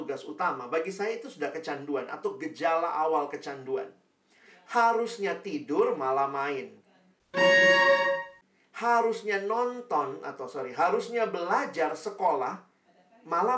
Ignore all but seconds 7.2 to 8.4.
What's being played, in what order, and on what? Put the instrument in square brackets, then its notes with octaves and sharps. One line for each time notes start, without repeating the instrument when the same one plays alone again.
[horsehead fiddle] C#5 A#5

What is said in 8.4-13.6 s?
Harusnya nonton atau sorry, harusnya belajar sekolah malah